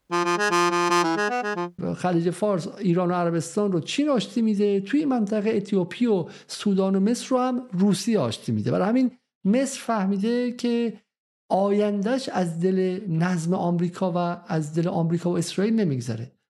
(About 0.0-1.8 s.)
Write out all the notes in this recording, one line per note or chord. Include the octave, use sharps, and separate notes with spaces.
F3
F3
G#3
F3
F3
F3
E3
G#3
B3
G#3
F3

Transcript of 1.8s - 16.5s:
خلیج فارس ایران و عربستان رو چین آشتی میده توی منطقه اتیوپی و سودان و مصر رو هم روسیه آشتی میده. برای همین مصر فهمیده که آیندهش از دل نظم آمریکا و از دل آمریکا و اسرائیل نمیگذره.